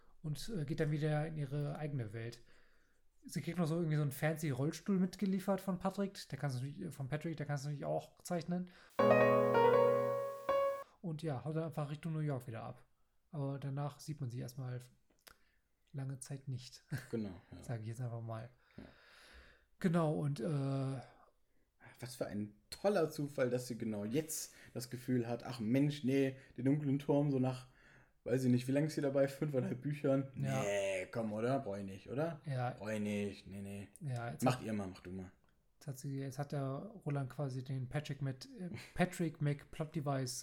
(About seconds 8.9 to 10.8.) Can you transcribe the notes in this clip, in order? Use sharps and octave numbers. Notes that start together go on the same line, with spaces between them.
B2 G#3 B3 C#5
D#5
C#5
A#4
B4
C#5
C#5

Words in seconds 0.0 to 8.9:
und geht dann wieder in ihre eigene Welt. Sie kriegt noch so irgendwie so einen fancy Rollstuhl mitgeliefert von Patrick, der kannst du natürlich, von Patrick, der kannst du natürlich auch zeichnen.